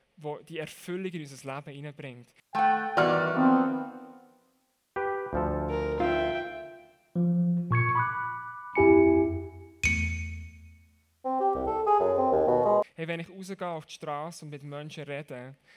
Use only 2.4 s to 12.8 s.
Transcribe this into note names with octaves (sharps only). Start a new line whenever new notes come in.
A3 F#5 G5
E2 D#3 G3 B3 F#4 D5 F6
D#3 F3 B3 C4
G4 B4
D2 F3 A4
A#4
F4 E5 G5
F3
A#2 C#6 G#6 C#7
B5 D6 F#6
F2 E4 G4 G#5 C#7
E2 A3 C#7 D#7
C4
G4
C2
A4
G#4
F#2
C4
D#2
B2
G#3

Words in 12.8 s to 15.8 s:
Hey, wenn ich rausgehe auf die Straße und mit Menschen rede,